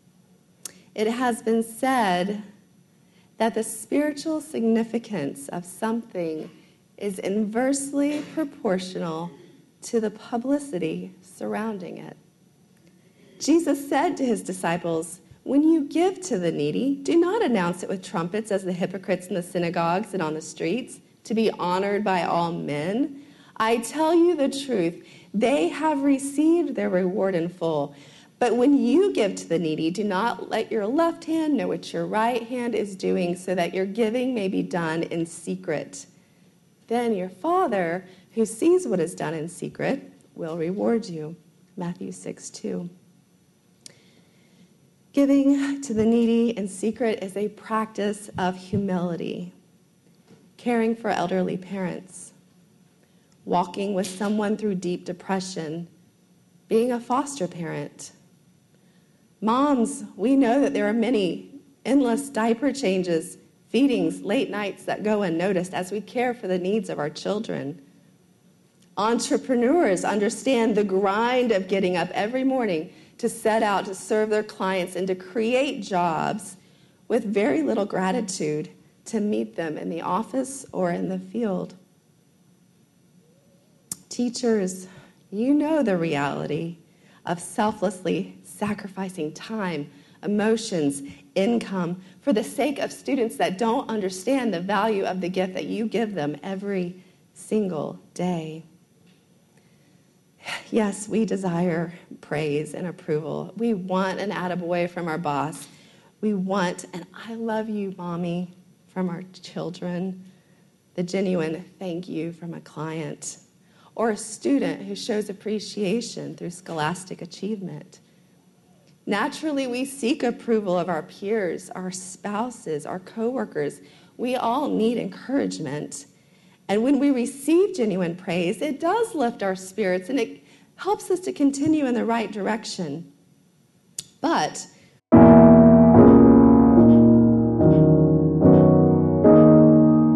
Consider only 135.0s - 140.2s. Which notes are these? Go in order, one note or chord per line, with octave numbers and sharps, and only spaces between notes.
E2 B2 A#3 E4
C#2 B2 A#3 C#4 G#4
A#2 A#3 D#4
E2 D#3 F#3 C#4
F#2 D#3 F#3 B3 F#4
D#3 A#3 D#4 G#4